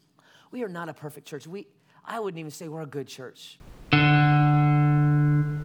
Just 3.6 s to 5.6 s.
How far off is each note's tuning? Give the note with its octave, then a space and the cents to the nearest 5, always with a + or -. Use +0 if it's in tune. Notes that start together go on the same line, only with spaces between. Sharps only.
D3 +10